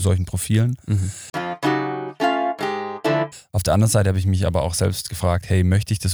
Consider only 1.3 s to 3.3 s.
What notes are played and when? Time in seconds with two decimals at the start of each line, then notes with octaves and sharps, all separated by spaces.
1.34 F2 F3 F4
1.63 C#3 F#3 D#4 F#4 G4
2.20 A3 C#4 F4 F5
2.59 G#2 G#3 G4
3.04 D3 E3 F3 A3 D4 E4